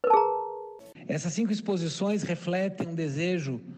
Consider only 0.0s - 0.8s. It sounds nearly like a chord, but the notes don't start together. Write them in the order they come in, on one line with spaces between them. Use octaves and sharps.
B4 A#4 A5 G#4 A#5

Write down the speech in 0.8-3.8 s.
Essas cinco exposições refletem um desejo